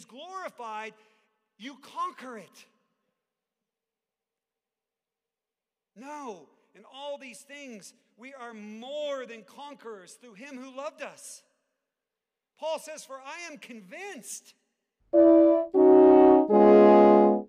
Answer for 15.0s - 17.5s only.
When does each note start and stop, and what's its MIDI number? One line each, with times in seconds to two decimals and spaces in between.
15.14 15.62 64
15.14 15.62 74
15.75 16.42 61
15.75 16.42 63
15.75 16.42 66
16.51 17.37 56
16.51 17.37 59
16.51 17.37 61
16.51 17.37 65
16.51 17.37 68